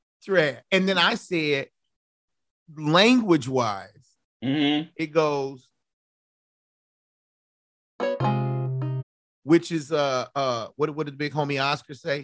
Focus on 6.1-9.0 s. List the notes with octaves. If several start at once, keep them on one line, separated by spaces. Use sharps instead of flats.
B3 F#4 C#5
C3 G#3 C4 F4
D#4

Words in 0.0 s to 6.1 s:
Trash. And then I said, language wise, Mhm. it goes,